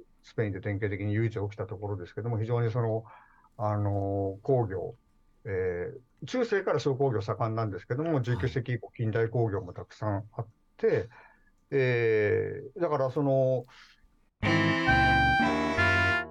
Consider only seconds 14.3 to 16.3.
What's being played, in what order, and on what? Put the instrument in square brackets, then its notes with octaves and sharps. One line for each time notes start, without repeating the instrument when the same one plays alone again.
[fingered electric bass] G#2 D#3 [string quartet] E3 C4
[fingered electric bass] C#2 A#2 C#3 [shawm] G5
[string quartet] D#2 E4 F#4 [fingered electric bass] A#3 D4
[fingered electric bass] F#2 [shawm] F4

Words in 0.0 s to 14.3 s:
スペインで典型的に唯一起きたところですけども、非常にその、あの、工業、えー、中世から小工業盛んなんですけども、19世紀以降近代工業もたくさんあって、えー、だからその、